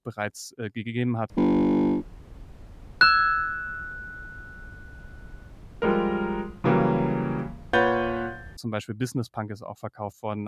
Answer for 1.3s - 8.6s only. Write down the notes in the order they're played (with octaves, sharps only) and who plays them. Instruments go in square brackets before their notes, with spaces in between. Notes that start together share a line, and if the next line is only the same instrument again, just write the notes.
[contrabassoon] G1
[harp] E6 G#6 E7 [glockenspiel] F#6
[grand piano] F3 G3 G#3 A#4
C#3 E3 F#3 G3 A#3
A#2 B4 C#5 F#5 G6 A6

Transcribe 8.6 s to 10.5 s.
Zum Beispiel Business Punk ist auch verkauft worden.